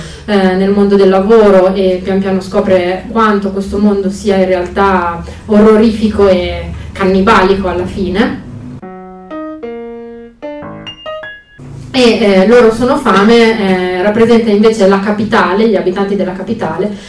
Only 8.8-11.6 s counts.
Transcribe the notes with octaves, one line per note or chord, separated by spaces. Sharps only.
F#3
D#4
A#3
D4
G#1
F7
D#5
G#6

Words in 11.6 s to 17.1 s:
e eh, loro sono fame, eh, rappresenta invece la capitale, gli abitanti della capitale,